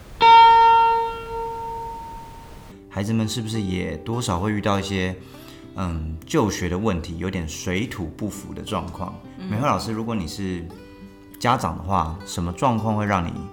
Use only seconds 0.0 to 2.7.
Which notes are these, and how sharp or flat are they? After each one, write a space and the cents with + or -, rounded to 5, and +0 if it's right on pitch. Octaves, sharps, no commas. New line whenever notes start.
A#4 -30